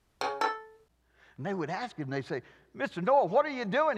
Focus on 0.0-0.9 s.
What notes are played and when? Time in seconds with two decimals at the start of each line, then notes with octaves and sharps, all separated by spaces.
0.21 C#3
0.41 A4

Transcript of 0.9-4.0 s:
And they would ask him, they say, Mr. Noah, what are you doing?